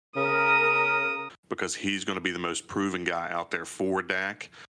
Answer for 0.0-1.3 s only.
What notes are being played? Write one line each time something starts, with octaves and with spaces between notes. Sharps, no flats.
C#3 A#4 D#6